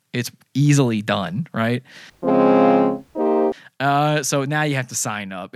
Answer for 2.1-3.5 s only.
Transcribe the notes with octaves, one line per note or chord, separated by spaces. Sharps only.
C#3 F3 G#3 C4
A#3 D#4 G4 C5